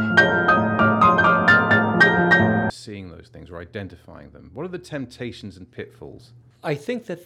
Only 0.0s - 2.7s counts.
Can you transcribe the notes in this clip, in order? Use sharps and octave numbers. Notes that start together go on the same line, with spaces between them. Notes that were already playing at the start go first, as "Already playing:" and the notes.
Already playing: A2 F6
F3
G6 A#6
F3
D#6 G6
A2
A2 D6 F6
F3 C6 D#6
G6
F3 D6 F6
A2 F6 A6
A2 F6 A6
F3
G6 A#6
F3
G6 A#6
A2